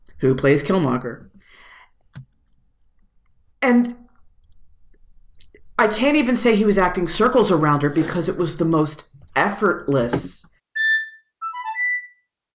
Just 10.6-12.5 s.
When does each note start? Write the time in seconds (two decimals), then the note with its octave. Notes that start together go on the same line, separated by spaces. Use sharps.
10.76 A6
11.42 E6
11.53 B5
11.64 A5
11.75 B6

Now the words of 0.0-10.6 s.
who plays Killmonger. And I can't even say he was acting circles around her because it was the most effortless